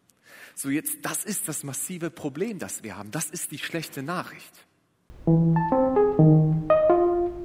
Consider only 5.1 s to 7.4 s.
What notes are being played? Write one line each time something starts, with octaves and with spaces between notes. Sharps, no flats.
E3
A5
C4
G#4
D#3
D#5
F4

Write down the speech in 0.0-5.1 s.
So jetzt, das ist das massive Problem, das wir haben. Das ist die schlechte Nachricht.